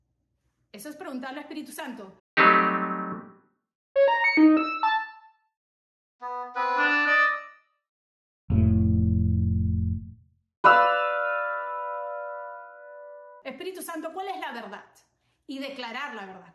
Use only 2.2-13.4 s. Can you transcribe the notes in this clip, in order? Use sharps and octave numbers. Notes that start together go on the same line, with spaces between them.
F#3 G3 A3 C4 D#4 G4
C#5
A#5
C#7
D#4
E6
A5
B3
B3 C4 B4
D4
E6
D5 D#5 E6
F1 A2
B4 D5 F5 E6